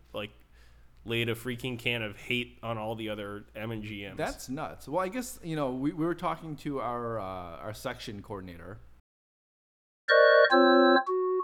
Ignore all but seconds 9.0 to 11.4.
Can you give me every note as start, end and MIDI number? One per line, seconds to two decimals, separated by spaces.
10.09 10.44 70
10.09 10.44 72
10.09 10.44 74
10.09 10.44 75
10.09 10.44 85
10.09 10.44 90
10.51 10.95 60
10.51 10.95 65
10.51 10.95 72
10.51 10.95 73
10.51 10.95 88
11.08 11.39 66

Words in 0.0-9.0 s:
like laid a freaking can of hate on all the other M and GMs. That's nuts. Well, I guess you know we, we were talking to our uh, our section coordinator